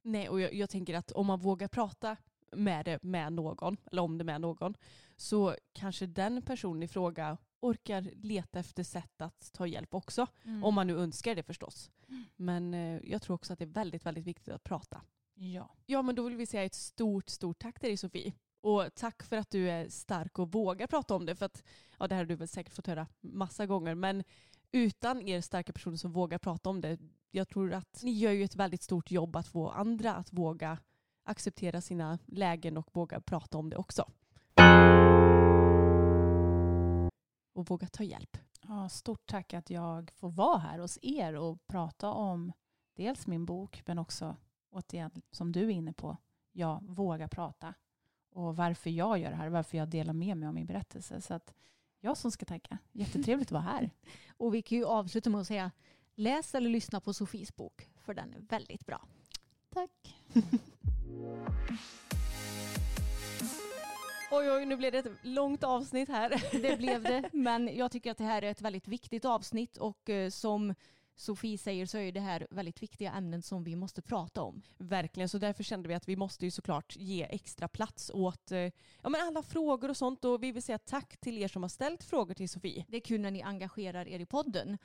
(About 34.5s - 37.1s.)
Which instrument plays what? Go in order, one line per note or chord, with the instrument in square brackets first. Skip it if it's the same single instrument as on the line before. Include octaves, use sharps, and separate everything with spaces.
[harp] F2 G#4 A4 C5 F#6 C#7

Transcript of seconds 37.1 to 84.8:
Och våga ta hjälp. Ja, stort tack att jag får vara här hos er och prata om dels min bok men också återigen som du är inne på, jag vågar prata och varför jag gör det här, varför jag delar med mig av min berättelse. Så att jag som ska tacka. Jättetrevligt att vara här. Och vi kan ju avsluta med att säga läs eller lyssna på Sofies bok för den är väldigt bra. Tack. Oj, oj, nu blev det ett långt avsnitt här. Det blev det, men jag tycker att det här är ett väldigt viktigt avsnitt och eh, som Sofie säger så är det här väldigt viktiga ämnen som vi måste prata om. Verkligen, så därför kände vi att vi måste ju såklart ge extra plats åt eh, ja, men alla frågor och sånt. Och vi vill säga tack till er som har ställt frågor till Sofie. Det är kul när ni engagerar er i podden.